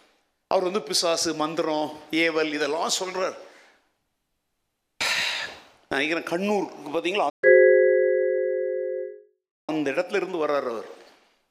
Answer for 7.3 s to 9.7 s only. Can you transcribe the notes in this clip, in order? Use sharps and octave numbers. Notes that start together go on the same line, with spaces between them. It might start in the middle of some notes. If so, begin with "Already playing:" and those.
F#4 G#4 C5 G#6 B6